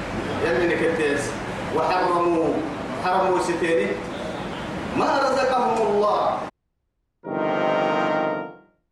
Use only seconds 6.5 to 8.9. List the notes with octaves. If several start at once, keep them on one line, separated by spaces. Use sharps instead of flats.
G1 C3 D#3 F3 D#4 A#4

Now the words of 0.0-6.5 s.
يلي نكتيس وحرموا حرموا ستيني ما رزقهم الله.